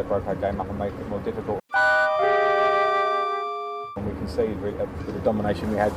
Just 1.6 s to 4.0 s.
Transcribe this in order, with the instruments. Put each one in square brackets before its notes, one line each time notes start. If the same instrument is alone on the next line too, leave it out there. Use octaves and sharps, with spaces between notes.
[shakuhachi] D#5 [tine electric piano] G5 B5 [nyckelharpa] D6 [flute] F#6
[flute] G4 [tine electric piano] G#4 F5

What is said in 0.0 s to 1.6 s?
They broke our game up and made it more difficult.